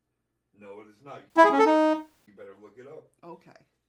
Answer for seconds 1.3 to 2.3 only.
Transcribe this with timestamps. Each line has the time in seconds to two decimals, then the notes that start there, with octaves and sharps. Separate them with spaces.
1.37 E4
1.44 G#4
1.52 C#4
1.59 A4
1.66 D#4